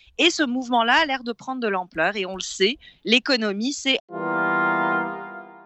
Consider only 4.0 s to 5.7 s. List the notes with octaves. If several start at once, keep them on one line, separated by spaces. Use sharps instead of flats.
E3 G3 A#3 B3 F4